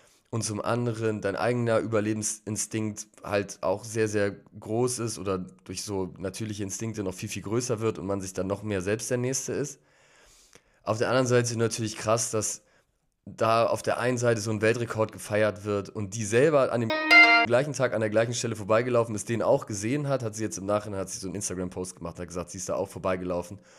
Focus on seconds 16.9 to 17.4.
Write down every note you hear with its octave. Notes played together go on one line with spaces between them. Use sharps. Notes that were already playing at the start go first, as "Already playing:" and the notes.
Already playing: D#4
F5
A#3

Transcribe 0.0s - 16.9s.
und zum anderen dein eigener Überlebensinstinkt halt auch sehr, sehr groß ist oder durch so natürliche Instinkte noch viel, viel größer wird und man sich dann noch mehr selbst der Nächste ist. Auf der anderen Seite natürlich krass, dass da auf der einen Seite so ein Weltrekord gefeiert wird und die selber an dem